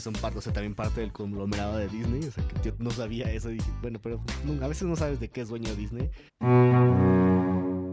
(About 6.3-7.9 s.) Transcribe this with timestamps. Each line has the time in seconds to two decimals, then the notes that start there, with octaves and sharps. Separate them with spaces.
6.43 B2
6.89 F#2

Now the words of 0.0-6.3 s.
son parte, o sea, también parte del conglomerado de Disney. O sea, que yo no sabía eso. Dije, bueno, pero no, a veces no sabes de qué es dueño Disney.